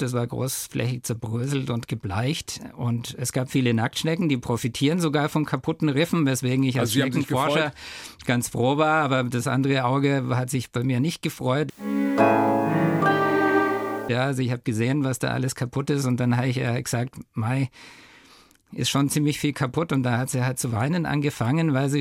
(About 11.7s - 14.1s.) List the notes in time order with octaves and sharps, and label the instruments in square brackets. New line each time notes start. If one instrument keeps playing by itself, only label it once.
[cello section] G#3 C#4 B4
[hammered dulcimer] A2 C#3 G#5
[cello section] D#3 E3 F#3
[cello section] D#4 G4 [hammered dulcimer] D5 G5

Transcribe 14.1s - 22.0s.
Ja, also ich habe gesehen, was da alles kaputt ist. Und dann habe ich äh, gesagt, Mai, ist schon ziemlich viel kaputt und da hat sie halt zu weinen angefangen, weil sie